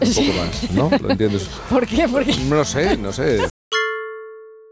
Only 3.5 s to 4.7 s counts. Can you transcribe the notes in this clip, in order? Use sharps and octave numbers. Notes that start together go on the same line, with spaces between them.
A4 C#6 F6 A6 C7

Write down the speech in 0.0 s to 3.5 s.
Un poco más, ¿no? Lo entiendes. ¿Por qué? Porque No sé, no sé.